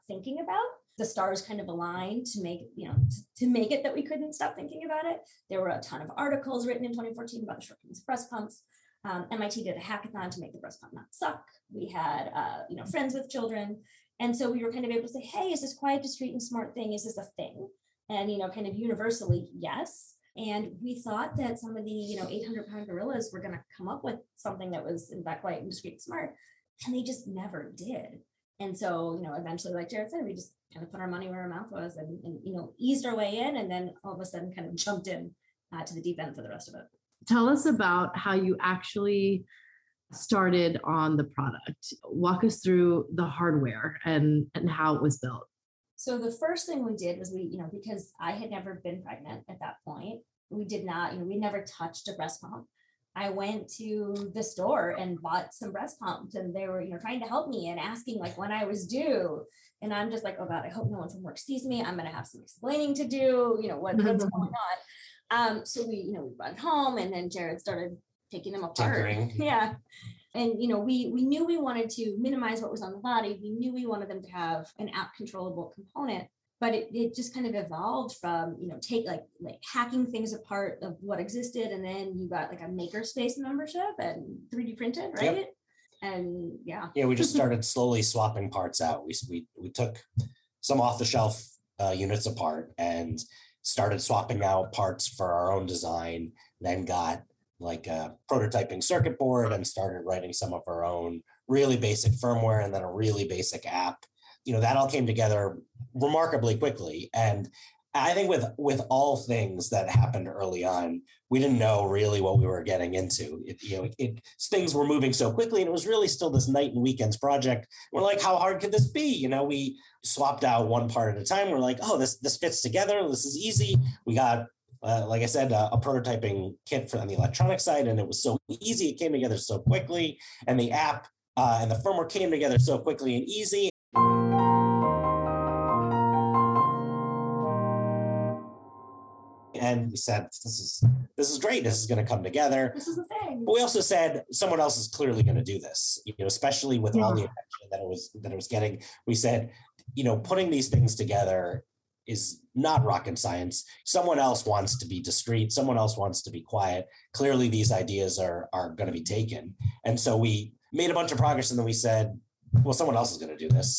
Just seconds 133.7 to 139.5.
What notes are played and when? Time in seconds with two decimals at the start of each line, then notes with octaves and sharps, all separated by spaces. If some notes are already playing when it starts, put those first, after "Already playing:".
133.95 A#2 F3 A#3 G4 C6
134.32 G5
134.38 A#5
134.82 D#2 D#3 C4 D#4 G4 C6
135.04 C6
135.26 D#6
135.47 D#6
135.68 A#2 A#3 F4 C6
135.91 A#5
136.13 G5
136.34 C6
136.55 C3 D#3 A#3 C6
137.42 A#2 G3 D#4 G4